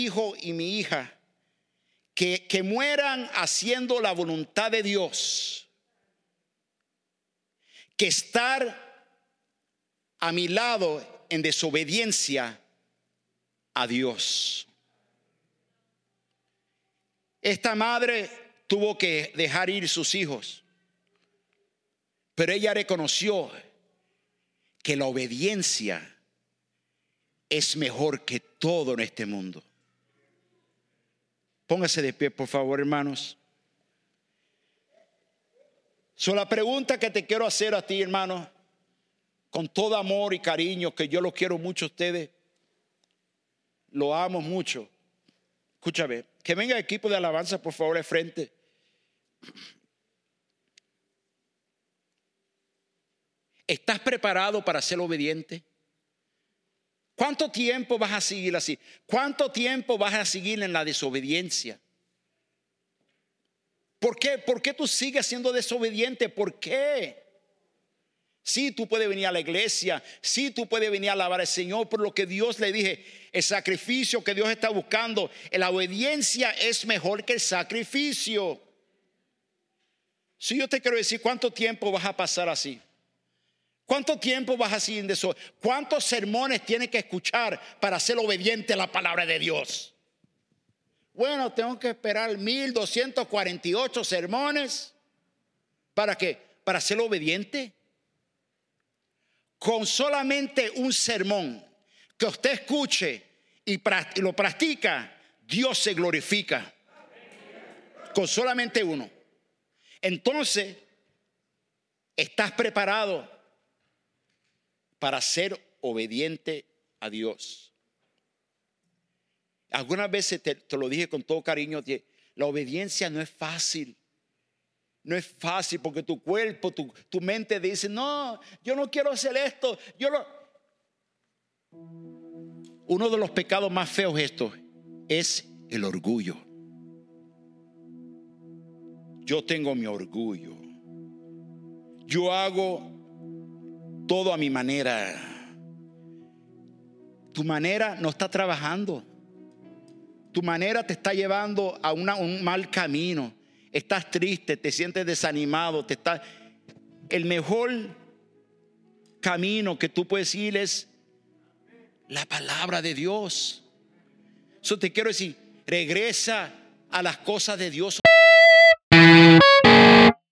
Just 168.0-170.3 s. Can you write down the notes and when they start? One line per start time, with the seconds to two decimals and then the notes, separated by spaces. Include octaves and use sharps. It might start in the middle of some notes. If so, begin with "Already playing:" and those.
168.05 E5
168.92 E3
169.41 C#5
169.65 A#3 G#4